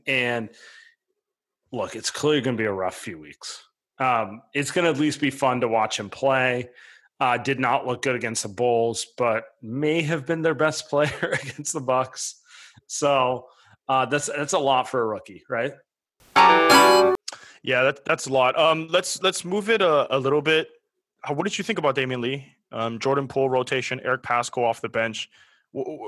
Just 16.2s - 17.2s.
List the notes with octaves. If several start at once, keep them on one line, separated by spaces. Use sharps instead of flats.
F#3 C#4 G4 A4 D5 A5 A#5
E3
G3 C#4 F#4 G#5 A5 B5